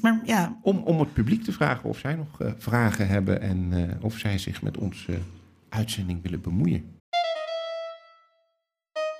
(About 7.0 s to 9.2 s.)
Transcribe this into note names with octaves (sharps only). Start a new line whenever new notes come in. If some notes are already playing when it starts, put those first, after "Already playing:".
F5
E5
D#5
E5
D#5